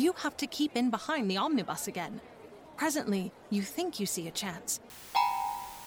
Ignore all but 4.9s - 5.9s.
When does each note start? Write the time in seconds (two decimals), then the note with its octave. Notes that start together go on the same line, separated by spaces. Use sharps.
5.15 G5 G#5 A#5 B5